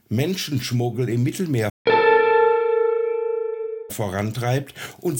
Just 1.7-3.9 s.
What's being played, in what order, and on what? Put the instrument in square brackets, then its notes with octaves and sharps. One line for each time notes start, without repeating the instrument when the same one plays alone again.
[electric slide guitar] A4 A#4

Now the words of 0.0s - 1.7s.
Menschenschmuggel im Mittelmeer